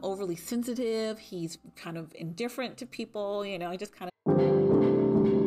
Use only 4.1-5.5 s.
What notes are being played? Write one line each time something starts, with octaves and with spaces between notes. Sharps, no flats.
G2 D3 F3 C4 G4
C3 E3 A3 D4 F4
D2 C3 E3 G3 D4